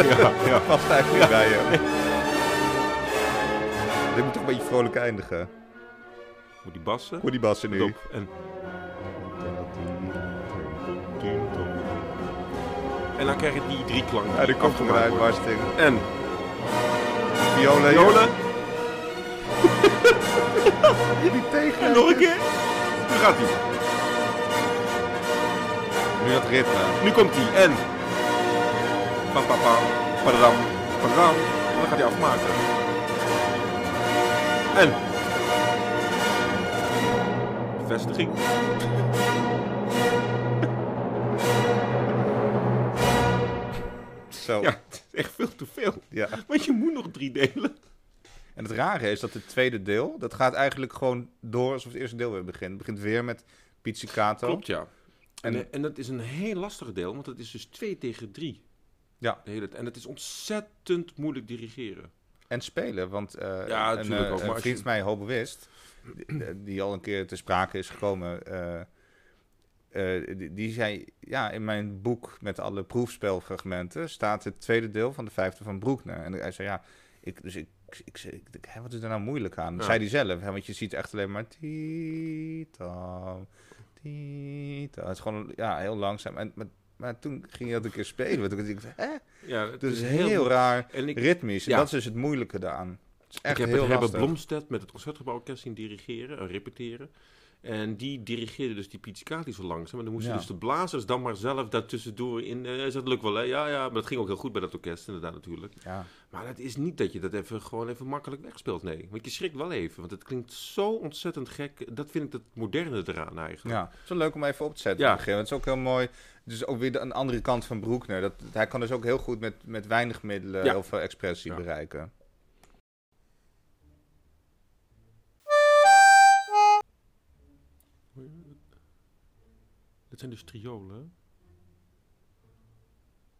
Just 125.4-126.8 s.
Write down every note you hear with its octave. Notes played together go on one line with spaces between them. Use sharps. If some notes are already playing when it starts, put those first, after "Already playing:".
D5
G5
G#4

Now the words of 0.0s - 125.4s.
ja, ja. Past eigenlijk bij je. Dit moet toch een beetje vrolijk eindigen. Moet die bassen? Hoe die bassen nu. En... En dan krijg je die drie klanken. Ja, die komt er een uitbarsting. En Violen. violen. Die tegen. En nog een keer. Nu gaat hij. Nu dat ritme. Nu komt hij. En. Pam pam pam. Padam. Padam. En dan gaat hij afmaken. En. Vestiging. Zo. Ja, het is echt veel te veel. Ja. Want je moet nog drie delen. En het rare is dat het tweede deel, dat gaat eigenlijk gewoon door alsof het eerste deel weer begint. Het begint weer met pizzicato. Klopt, ja. En, En- dat is een heel lastige deel, want het is dus 2 tegen 3. Ja. Hele, en het is ontzettend moeilijk dirigeren. En spelen, want eh, Ja, een, natuurlijk eh, ook, maar een vriend je- mij, Hoop Bewist, die, die al een keer te sprake is gekomen, eh, die, die zei, ja, in mijn boek met alle proefspelfragmenten staat het tweede deel van de vijfde van Broekner. En hij zei, ja, ik, dus ik, ik, ik, ik hè, wat is er nou moeilijk aan? Ja. Zei hij zelf, hè, want je ziet echt alleen maar. Het is gewoon, ja, heel langzaam. En, maar, maar toen ging je dat een keer spelen. Toen dacht ik, hè? Ja, het Dus is heel, raar En ik, ritmisch. En Ja. dat is dus het moeilijke daaraan. Het is echt ik heb heel het. Blomstedt met het Concertgebouworkest zien dirigeren, eh, repeteren. En die dirigeerde dus die pizzicati zo langzaam. En dan moesten Ja. dus de blazers dan maar zelf daartussendoor in... eh, zei, dat lukt wel, hè? Ja, ja. Maar dat ging ook heel goed bij dat orkest, inderdaad, natuurlijk. Ja. Maar het is niet dat je dat even gewoon even makkelijk wegspeelt, nee. Want je schrikt wel even, want het klinkt zo ontzettend gek. Dat vind ik het moderne eraan eigenlijk. ja, het is wel leuk om even op te zetten. Ja. Het is ook heel mooi. Dus ook weer een andere kant van Broekner. Dat, hij kan dus ook heel goed met, met weinig middelen Ja. heel veel expressie Ja. bereiken.